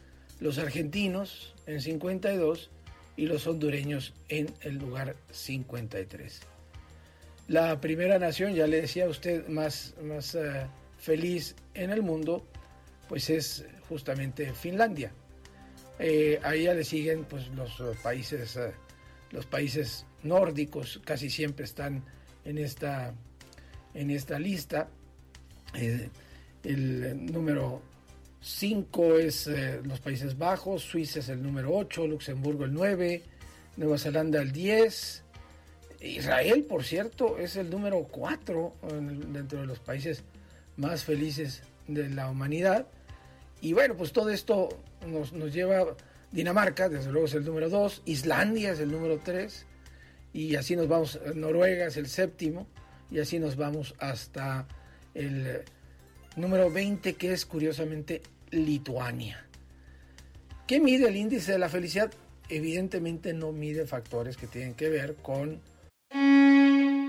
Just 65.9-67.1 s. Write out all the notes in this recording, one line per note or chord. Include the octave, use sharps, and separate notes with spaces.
C#4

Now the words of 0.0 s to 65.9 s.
los argentinos en 52 y los hondureños en el lugar 53. La primera nación, ya le decía a usted, más, más uh, feliz en el mundo, pues es justamente Finlandia. Eh, ya le siguen pues, los eh, países, eh, los países nórdicos, casi siempre están en esta, en esta lista. el número 5 es los Países Bajos, Suiza es el número 8, Luxemburgo el 9, Nueva Zelanda el 10. Israel, por cierto, es el número 4 dentro de los países más felices de la humanidad. Y bueno, pues todo esto nos, nos lleva Dinamarca, desde luego es el número 2, Islandia es el número 3, y así nos vamos, Noruega es el séptimo, y así nos vamos hasta el número 20, que es curiosamente Lituania. ¿Qué mide el índice de la felicidad? Evidentemente no mide factores que tienen que ver con